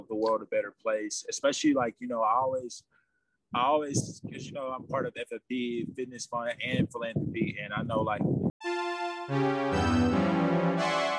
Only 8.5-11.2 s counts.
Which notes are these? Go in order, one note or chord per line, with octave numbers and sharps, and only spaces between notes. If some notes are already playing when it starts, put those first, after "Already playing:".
F4 A5
C#3 C#4 G4
E2 G2 B3 E6 G6
E3 F3 G3 C#4
D5 E5 F#5 G#5 C6 C#6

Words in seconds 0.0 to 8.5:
up the world a better place especially like you know i always i always because you know i'm part of ffp fitness fund and philanthropy and i know like